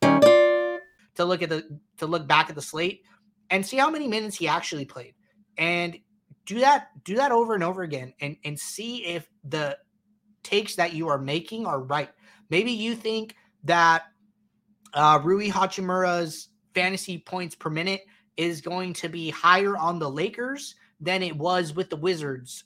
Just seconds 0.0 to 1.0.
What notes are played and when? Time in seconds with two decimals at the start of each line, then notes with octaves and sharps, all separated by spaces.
0.02 D#3 G3 C#4
0.22 F4 D5